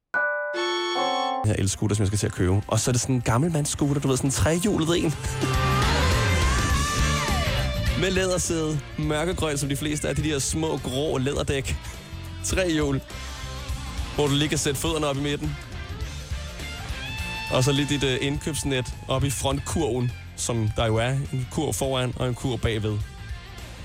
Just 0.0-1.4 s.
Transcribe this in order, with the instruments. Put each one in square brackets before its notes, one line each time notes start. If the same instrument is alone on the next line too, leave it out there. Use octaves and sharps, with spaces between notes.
[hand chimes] D5 G#5 B5 [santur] D6 [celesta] F#6
[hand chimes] F4 [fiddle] A4 C#6
[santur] C4 C#4 C#5 [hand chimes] F#5 C6